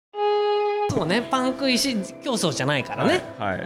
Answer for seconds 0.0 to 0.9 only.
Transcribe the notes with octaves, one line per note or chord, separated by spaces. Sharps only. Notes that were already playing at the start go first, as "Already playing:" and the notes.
G#4 G#5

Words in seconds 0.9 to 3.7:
そうね。パン食いし競争じゃないからね、はい、はい。